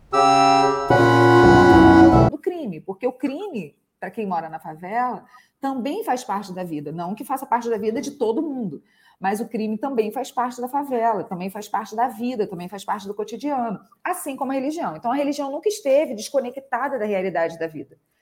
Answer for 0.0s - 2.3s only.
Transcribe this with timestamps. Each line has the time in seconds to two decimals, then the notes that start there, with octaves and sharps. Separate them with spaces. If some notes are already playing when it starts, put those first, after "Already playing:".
0.13 C#3 G4 E6
0.90 A#2 C#4 F4 F#5 B5
1.43 B1 G2
1.71 B1 F#2 E4
2.12 B1 C#3 E3 G3 A3 E5